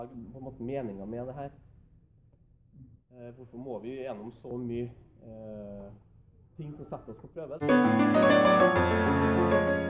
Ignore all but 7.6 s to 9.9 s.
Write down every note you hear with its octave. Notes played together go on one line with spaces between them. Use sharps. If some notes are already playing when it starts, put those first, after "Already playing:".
Already playing: D3
B3 C#5
A2
D4
F#3 D#5
C#5
D4 D5
F#3 D5
F3 C#5
F2
A3
C#3
A3
F3
G#3 C#5
C#4